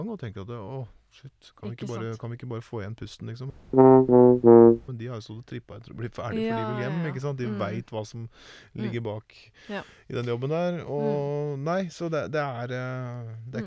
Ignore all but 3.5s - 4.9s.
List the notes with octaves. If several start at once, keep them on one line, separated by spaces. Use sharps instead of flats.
C3
B2
A#2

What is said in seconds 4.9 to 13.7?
Men de har jo stått og trippa etter å bli ferdig, for de vil hjem. ja, ja. ikke sant? De Mm. veit hva som ligger bak Ja. i den jobben der. Og nei, så det, det er eh, Det er Mm.